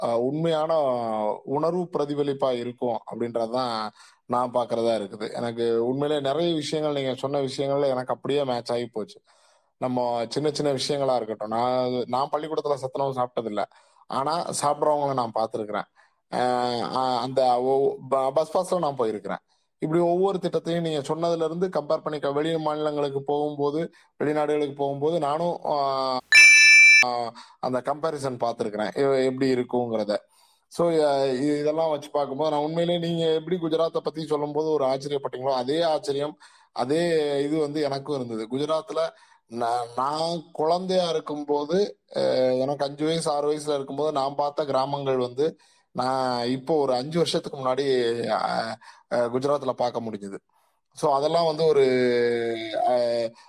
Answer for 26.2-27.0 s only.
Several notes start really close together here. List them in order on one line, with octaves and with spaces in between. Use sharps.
A6 D7 E7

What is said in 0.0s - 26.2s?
உண்மையான உணர்வு பிரதிபலிப்பா இருக்கும் அப்படின்றதுதான் நான் பாக்குறதா இருக்குது. எனக்கு உண்மையிலே நிறைய விஷயங்கள் நீங்க சொன்ன விஷயங்கள்ல எனக்கு அப்படியே மேட்ச் ஆகி போச்சு. நம்ம சின்ன சின்ன விஷயங்களா இருக்கட்டும். நான் நான் பள்ளிக்கூடத்துல சத்துணவு சாப்பிட்டது இல்ல ஆனா சாப்பிட்றவங்கள நான் பார்த்துருக்கிறேன். அந்த பஸ் பாஸ்ல நான் போயிருக்கிறேன். இப்படி ஒவ்வொரு திட்டத்தையும் நீங்க சொன்னதுல இருந்து கம்பேர் பண்ணி வெளி மாநிலங்களுக்கு போகும்போது வெளிநாடுகளுக்கு போகும்போது நானும்